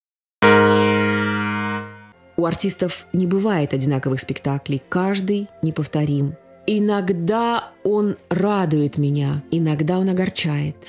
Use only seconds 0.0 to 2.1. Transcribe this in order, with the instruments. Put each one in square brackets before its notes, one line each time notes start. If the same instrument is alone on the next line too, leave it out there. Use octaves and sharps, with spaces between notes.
[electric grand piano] G#2 A#4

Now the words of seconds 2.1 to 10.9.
у артистов не бывает одинаковых спектаклей, каждый неповторим. Иногда он радует меня, иногда он огорчает.